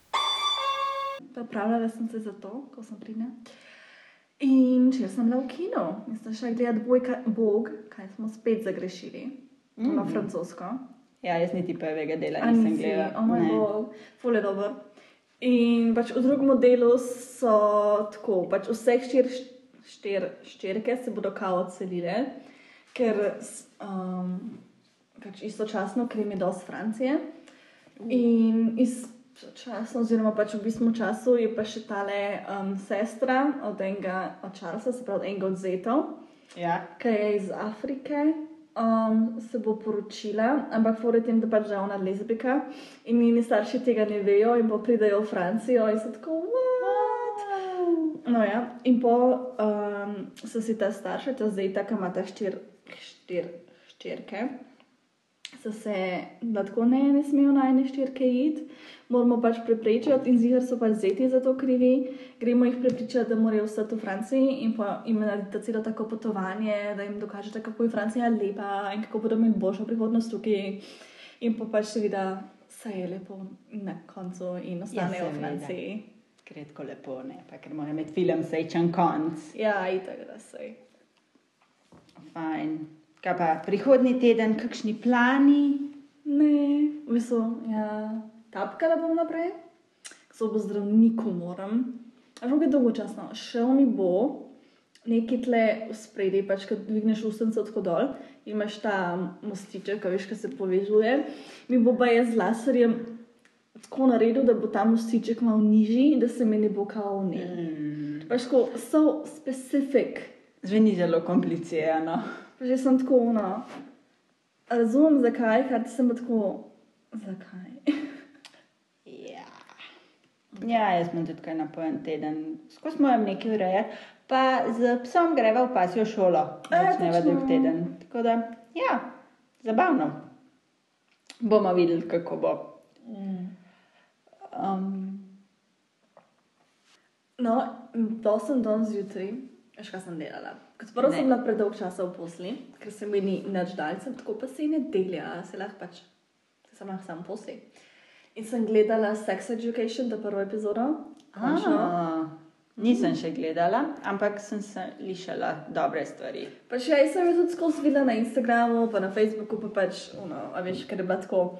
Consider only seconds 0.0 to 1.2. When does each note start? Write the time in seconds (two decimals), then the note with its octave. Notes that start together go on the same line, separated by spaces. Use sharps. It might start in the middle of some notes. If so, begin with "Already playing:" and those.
0.14 D6
0.60 C#5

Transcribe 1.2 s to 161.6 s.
pripravljala sem se za to, ko sem pridna. In če sem bila v kinu, in sem šla gledati Bog, kaj smo spet zagrešili, mm. na francosko. Ja, jaz niti prvega dela A nisem gledala. O moj bog, ful je dober. In pač v drugem delu so tako, pač vse štir, štir, štirke se bodo kao odselile, ker um, pač istočasno, ker jim je dosti Francije. In istočasno, oziroma pač v bistvu času je pa še tale um, sestra od enega od Charlesa, se pravi od enega od Zetov Ja. ki je iz Afrike, um, se bo poročila, ampak fore tem, da pač je ona lezbika in njeni starši tega ne vejo in pa pridejo v Francijo in so tako, what? No ja, in po um, so si ta starša, ta zeta, ki ima ta štir, štir, štirke. So se da tako ne, ne smejo na ene štirke iti, moramo pač preprečiti in zihar so pač zeti za to krivi. Gremo jih prepričati, da morajo ostati v Franciji in pa jim narediti celo tako potovanje, da jim dokažete, kako je Francija lepa in kako bodo imeli boljšo prihodnost tukaj. In pa pač seveda se je lepo na koncu in ostanejo v seveda. Franciji. Tako lepo, ne? pa ker mora imeti film srečen konc. Ja, itak da se. Fajn. Kaj pa prihodni teden, kakšni plani? Ne, v bistvu, ja, tapkala bom naprej, k zobo zdravniku moram. A že dolgočasno, šel mi bo nekaj tle v spredi, pač ko dvigneš ustnico tako dol in imaš ta mostiček, ki veš, ki se povezuje. Mi bo pa jaz z laserjem tako naredil, da bo ta mostiček malo nižji in da se mi ne bo kao ne. Mm. Pač tako, so specific. Zveni zelo komplicirano. Že sem tako, no, razumem zakaj, ker sem tako, zakaj. Ja. ja, jaz sem tudi kaj napojen teden. Skozi moram nekaj urejati. Pa z psom greva v pasjo šolo, začneva točno. drug teden. Tako da, ja, zabavno. Bomo videli, kako bo. Um, No, to sem danes zjutraj, veš, kaj sem delala. Kot prvo sem bila predolg časa v posli, ker se mi ni nič dal, sem tako pa se nedelja, se lahko pač, se sem lahko sam posli. In sem gledala Sex Education, to prvo epizodo. končno. Nisem še gledala, ampak sem se lišala dobre stvari. Pač ja, jaz sem jo tudi skozi videla na Instagramu, pa na Facebooku, pa pač, ono, a veš, ker je bila tako